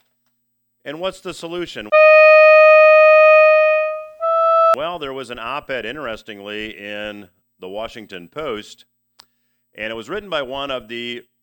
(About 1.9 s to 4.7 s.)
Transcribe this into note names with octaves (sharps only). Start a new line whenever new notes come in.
D#5
E5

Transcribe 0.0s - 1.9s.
And what's the solution?